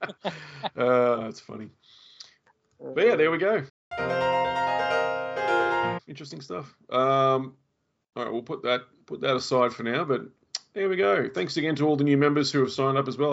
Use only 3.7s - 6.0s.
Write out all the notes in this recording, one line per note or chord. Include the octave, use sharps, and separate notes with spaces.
F5
C3 F3 C4 A#4 D#5
C5 F5
F5 A#5
F5 A#5
C5 F5
F5 A#5
D#5 G#5
C5 F5
A#4 D#5
G#4 C5
F4 A#4
G#4 C5
F5 A#5
A#2 F3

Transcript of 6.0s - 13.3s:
Interesting stuff. Um, all right, we'll put that put that aside for now. But there we go. Thanks again to all the new members who have signed up as well.